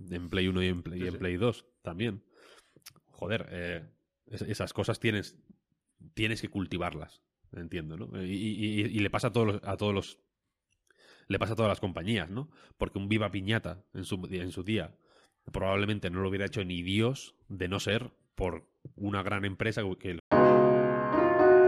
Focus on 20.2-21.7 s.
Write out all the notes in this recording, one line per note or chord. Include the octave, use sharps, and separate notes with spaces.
C#2 B2 G#3 B3 D#4
D#4
F4
D#4 F#4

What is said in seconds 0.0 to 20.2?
En Play 1 y en Play, en Play 2 también. Joder, eh, es- esas cosas tienes, tienes que cultivarlas, entiendo, ¿no? Y, y- y- y le pasa a todos los, a todos los le pasa a todas las compañías, ¿no? Porque un Viva Piñata en su, en su día probablemente no lo hubiera hecho ni Dios de no ser por una gran empresa que